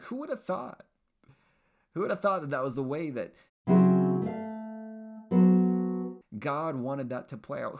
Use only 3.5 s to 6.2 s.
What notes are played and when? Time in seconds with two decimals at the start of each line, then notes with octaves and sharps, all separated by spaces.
3.67 C#3 F#3 C4 E4 F#4 G#4
4.22 A3 F5
5.31 F#3 B3 F#4 A4 C5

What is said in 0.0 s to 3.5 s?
Who would have thought? Who would have thought that that was the way that